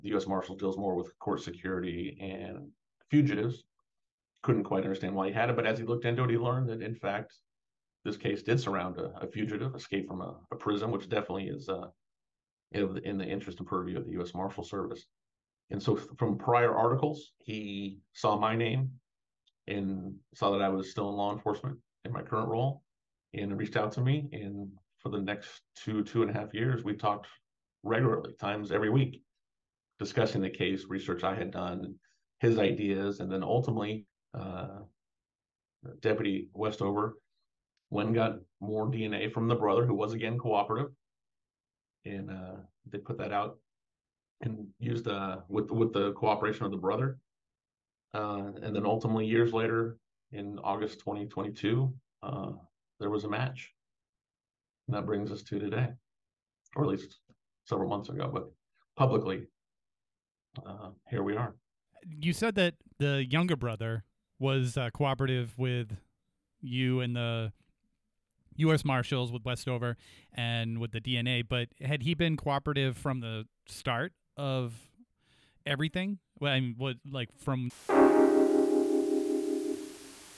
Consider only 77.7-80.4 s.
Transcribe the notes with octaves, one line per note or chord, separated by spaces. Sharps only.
C#4 D#4 F4 G4 G#4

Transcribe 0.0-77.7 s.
the U.S. Marshal deals more with court security and fugitives, couldn't quite understand why he had it. But as he looked into it, he learned that, in fact, this case did surround a, a fugitive escape from a, a, prison, which definitely is uh, in the interest and purview of the U.S. Marshal Service. And so, from prior articles, he saw my name and saw that I was still in law enforcement in my current role, and reached out to me. And for the next two two and a half years, we talked regularly, times every week, discussing the case, research I had done, his ideas, and then ultimately, uh, Deputy Westover went and got more DNA from the brother, who was again cooperative, and uh, they put that out and used uh, with with the cooperation of the brother. Uh, and then ultimately, years later, in August 2022, uh, there was a match. And that brings us to today, or at least several months ago, but publicly, uh, here we are. You said that the younger brother was uh, cooperative with you and the U.S. Marshals with Westover and with the DNA, but had he been cooperative from the start of everything? Well, I mean, what like from